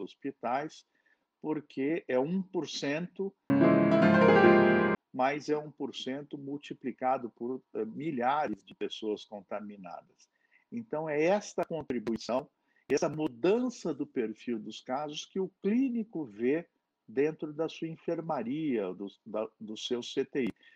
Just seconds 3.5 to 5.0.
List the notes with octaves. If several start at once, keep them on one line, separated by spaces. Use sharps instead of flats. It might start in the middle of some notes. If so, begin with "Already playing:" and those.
Already playing: G#2 C#3 C#4
E3 F3 G#3 E4
E4
G#2 F3 F4
C5
A#4
G#4
G4
F3 G#3 F4